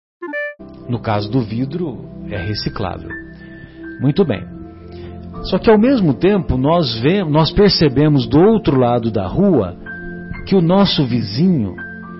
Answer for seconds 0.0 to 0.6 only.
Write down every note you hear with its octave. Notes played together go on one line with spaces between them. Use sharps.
F4
D4
D5